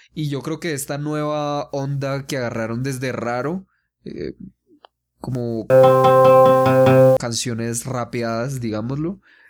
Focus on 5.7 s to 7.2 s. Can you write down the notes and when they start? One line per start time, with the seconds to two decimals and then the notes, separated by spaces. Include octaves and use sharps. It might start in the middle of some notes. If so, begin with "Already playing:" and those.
Already playing: C3
5.83 C4
6.04 C4
6.25 C4
6.45 C4
6.66 C3
6.86 C3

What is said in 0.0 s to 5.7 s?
Y yo creo que esta nueva onda que agarraron desde raro, eh, como